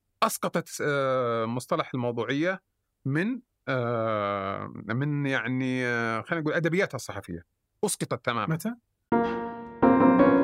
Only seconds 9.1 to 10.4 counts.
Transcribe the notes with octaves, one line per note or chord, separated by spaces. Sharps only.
A#3
A#3 C4
A#3 C4
B3 C#4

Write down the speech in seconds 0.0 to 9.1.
أسقطت آه، مصطلح الموضوعية من آه، من يعني آه، خلينا نقول أدبياتها الصحفية أسقطت تماما متى؟